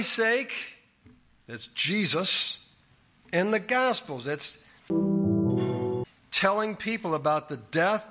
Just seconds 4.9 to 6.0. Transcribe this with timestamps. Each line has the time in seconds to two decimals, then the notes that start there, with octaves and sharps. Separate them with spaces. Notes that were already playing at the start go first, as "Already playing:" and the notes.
Already playing: E3 G3
5.00 E3
5.24 A2
5.45 B2
5.68 B2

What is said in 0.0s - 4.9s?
sake, that's Jesus, and the Gospels. That's